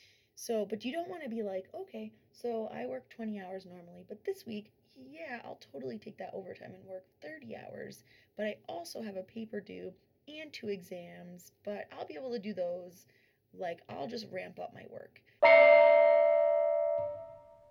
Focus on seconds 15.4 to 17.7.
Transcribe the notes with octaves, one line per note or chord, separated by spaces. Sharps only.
D5 E5 A#5 C7 C#7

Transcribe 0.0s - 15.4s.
So, but you don't want to be like, okay, so I work 20 hours normally, but this week, yeah, I'll totally take that overtime and work 30 hours, but I also have a paper due and two exams, but I'll be able to do those. Like, I'll just ramp up my work.